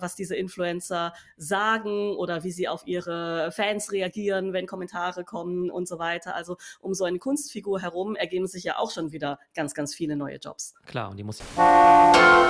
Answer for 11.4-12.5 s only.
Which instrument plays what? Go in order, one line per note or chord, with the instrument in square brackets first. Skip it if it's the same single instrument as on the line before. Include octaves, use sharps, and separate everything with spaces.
[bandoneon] F3 D4 [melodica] F#4 [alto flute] F5
[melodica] A3 C4 [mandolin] F4 C6 C#6 [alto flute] B4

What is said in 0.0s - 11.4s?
was diese Influencer sagen oder wie sie auf ihre Fans reagieren, wenn Kommentare kommen und so weiter. Also um so eine Kunstfigur herum ergeben sich ja auch schon wieder ganz, ganz viele neue Jobs. Klar, und die muss